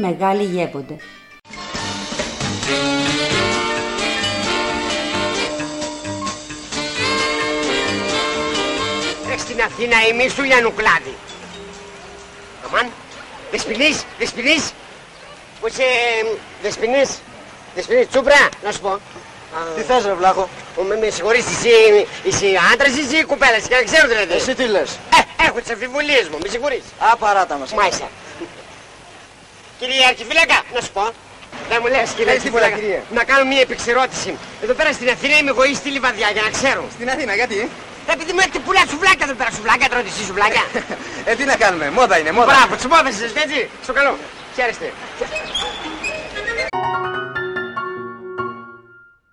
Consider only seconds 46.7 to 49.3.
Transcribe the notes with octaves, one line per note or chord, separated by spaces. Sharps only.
C3 F#5 A#5
F#5 A#5
F#3 C#6 F6
D#6 F#6
C3 D#6 F#6
F#3 F6 A6
A#2 F6 A6
F#3 C#6 F6
A#2
F#3
A#2 C#6 F6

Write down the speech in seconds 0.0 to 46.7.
μεγάλοι γεύονται. Ρε στην Αθήνα εμείς του Λιανουκλάδη. Αμάν, δεσποινείς, δεσποινείς. Που είσαι δεσποινείς, δεσποινείς, τσούπρα, να σου πω. Α, Τι θες ρε βλάχο, ο, με, με συγχωρείς, εσύ, εσύ άντρας ή εσύ κουπέλας, και να ξέρω δηλαδή. εσύ τι λες; Ε, έχω τις αμφιβολίες μου, με συγχωρείς. Α, παράτα μας. Μάλιστα. Κύριε Αρχιφύλακα, να σου πω. Δεν μου λες κύριε Πες τίποτα, Αρχιφύλακα, κύριε. να κάνω μια επεξερώτηση. Εδώ πέρα στην Αθήνα είμαι εγώ ή στη Λιβαδιά, για να ξέρω. Στην Αθήνα, γιατί; Ε, Επειδή μου έχετε πουλά σουβλάκια εδώ πέρα, σουβλάκια τρώτε εσείς σουβλάκια. ε, τι να κάνουμε, μόδα είναι, μόδα. Μπράβο, τις μόδες σας, έτσι. Στο καλό. Χαίρεστε.